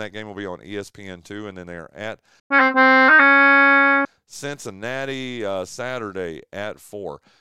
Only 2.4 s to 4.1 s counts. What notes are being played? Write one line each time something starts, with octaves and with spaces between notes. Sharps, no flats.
C#4
C4
C4
D#4
C#4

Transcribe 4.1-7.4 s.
Cincinnati uh, Saturday at 4.